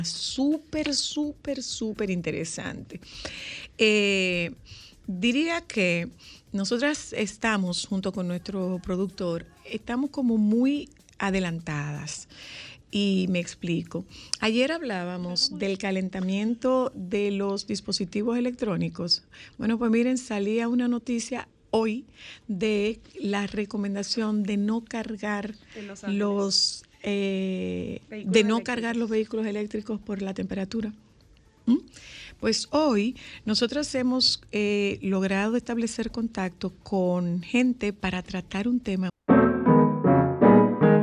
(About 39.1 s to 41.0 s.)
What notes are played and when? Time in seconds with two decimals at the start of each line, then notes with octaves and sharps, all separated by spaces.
39.28 E2 B2 F#3 A3 C4
39.66 D#3 G#3 B3
40.04 F2 C#3 F#3
40.41 A#2 G3 B3 D#4 G#4
40.81 D#3 G#3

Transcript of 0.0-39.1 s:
súper, súper, súper interesante. Eh, diría que nosotras estamos, junto con nuestro productor, estamos como muy adelantadas. Y me explico. Ayer hablábamos del calentamiento de los dispositivos electrónicos. Bueno, pues miren, salía una noticia hoy de la recomendación de no cargar Los eh, Vehículos de no eléctricos. cargar los vehículos eléctricos por la temperatura. ¿Mm? Pues hoy nosotros hemos eh, logrado establecer contacto con gente para tratar un tema